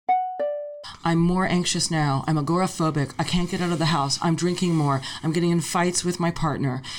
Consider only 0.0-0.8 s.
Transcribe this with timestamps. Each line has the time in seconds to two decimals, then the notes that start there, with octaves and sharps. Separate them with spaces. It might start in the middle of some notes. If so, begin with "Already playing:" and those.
0.09 F#5
0.39 D5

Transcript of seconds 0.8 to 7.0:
I'm more anxious now. I'm agoraphobic. I can't get out of the house. I'm drinking more. I'm getting in fights with my partner,